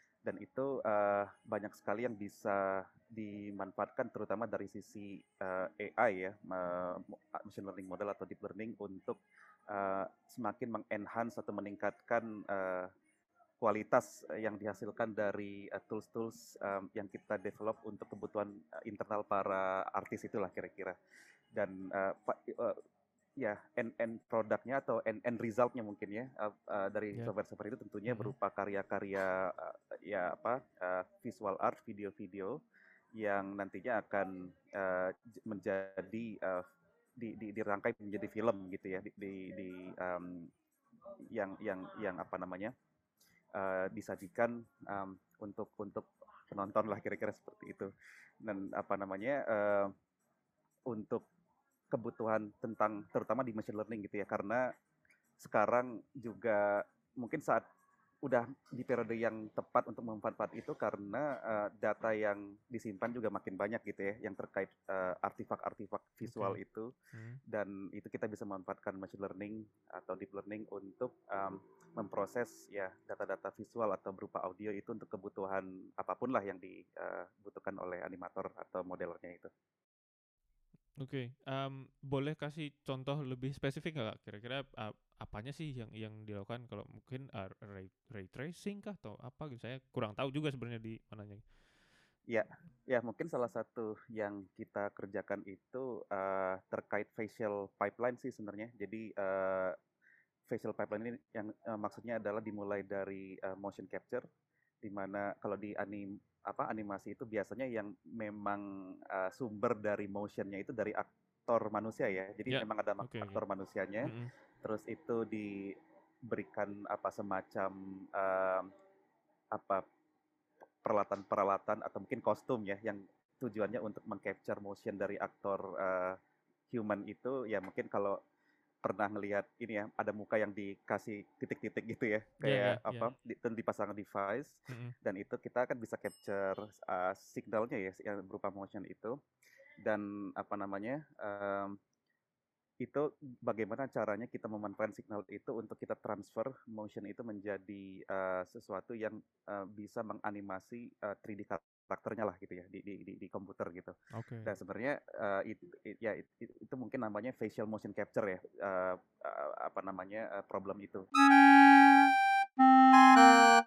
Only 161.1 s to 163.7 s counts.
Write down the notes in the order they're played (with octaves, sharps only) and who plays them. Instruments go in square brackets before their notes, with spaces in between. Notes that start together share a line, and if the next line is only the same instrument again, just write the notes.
[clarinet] C#4 [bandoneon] D#6 E6
[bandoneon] G5
[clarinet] C4
[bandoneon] G#5 C6
A#3 G5 F#6